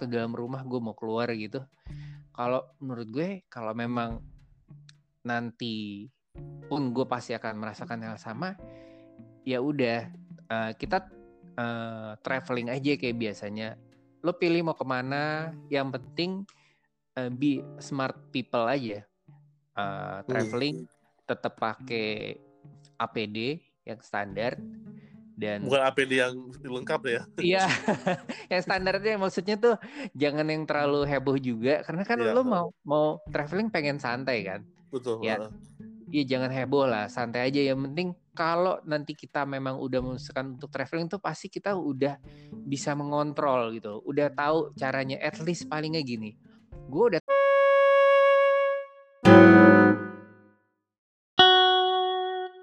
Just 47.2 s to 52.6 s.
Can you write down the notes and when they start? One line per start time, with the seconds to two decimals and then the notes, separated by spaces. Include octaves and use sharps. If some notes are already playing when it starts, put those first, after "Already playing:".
47.30 C#5
49.25 G#2 F#3 B3 E4
51.39 F#4